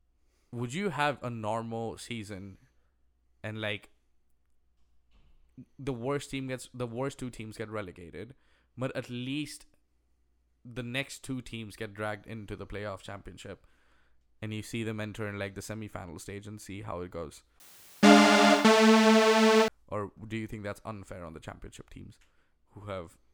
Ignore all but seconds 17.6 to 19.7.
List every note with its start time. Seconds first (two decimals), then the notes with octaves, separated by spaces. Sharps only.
18.03 G#3 D4 F5
18.64 A3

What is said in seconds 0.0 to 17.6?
would you have a normal season and like the worst team gets the worst two teams get relegated, but at least the next two teams get dragged into the playoff championship, and you see them enter in like the semifinal stage and see how it goes.